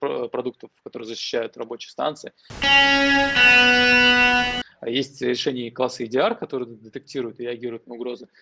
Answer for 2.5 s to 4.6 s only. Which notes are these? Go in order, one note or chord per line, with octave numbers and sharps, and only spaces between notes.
C#4
B3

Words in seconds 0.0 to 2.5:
продуктов, которые защищают рабочие станции,